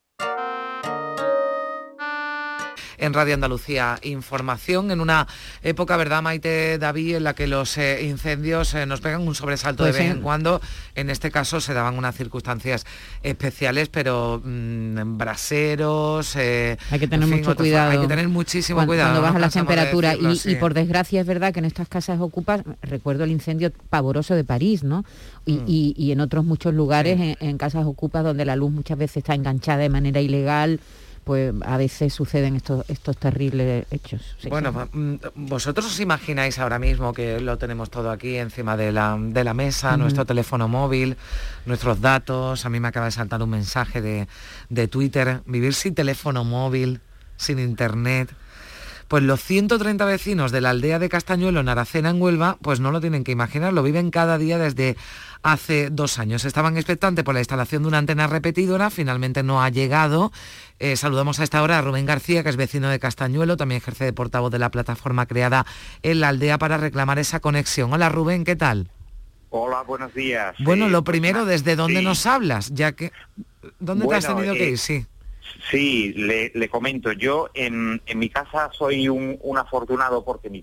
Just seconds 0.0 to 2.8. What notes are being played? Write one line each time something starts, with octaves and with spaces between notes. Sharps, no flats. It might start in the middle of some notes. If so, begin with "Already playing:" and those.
A#3 F#4 D5 F5
C4
D3 A#3 D#5
C#4 D#4
D4
B4 D5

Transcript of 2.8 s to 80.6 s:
en Radio Andalucía Información, en una época, ¿verdad Maite David?, en la que los eh, incendios eh, nos pegan un sobresalto Pues de vez sí. en cuando, en este caso se daban unas circunstancias especiales, pero mm, braseros... eh, Hay que tener en fin, mucho cuidado. Hay que tener muchísimo cuando, cuidado. Cuando no baja la cansamos de temperatura. decirlo, Y, por desgracia es verdad que en estas casas ocupas, recuerdo el incendio pavoroso de París, ¿no? Y, Mm. y- y en otros muchos lugares, en, en casas ocupas donde la luz muchas veces está enganchada de manera ilegal. pues a veces suceden estos, estos terribles hechos. Sí, bueno, sí. mm, vosotros os imagináis ahora mismo que lo tenemos todo aquí encima de la, de la mesa, nuestro teléfono móvil, nuestros datos. A mí me acaba de saltar un mensaje de, de Twitter. Vivir sin teléfono móvil, sin internet. Pues los 130 vecinos de la aldea de Castañuelo en Aracena, en Huelva, pues no lo tienen que imaginar, lo viven cada día desde hace dos años. Estaban expectantes por la instalación de una antena repetidora, finalmente no ha llegado. Eh, saludamos a esta hora a Rubén García, que es vecino de Castañuelo, también ejerce de portavoz de la plataforma creada en la aldea para reclamar esa conexión. Hola Rubén, ¿qué tal? Hola, buenos días. Bueno, Eh, lo primero, ¿desde dónde sí. nos hablas? Ya que... ¿Dónde te has tenido que eh, ir? Sí. Sí, le, le comento, yo en, en mi casa soy un, un afortunado porque mi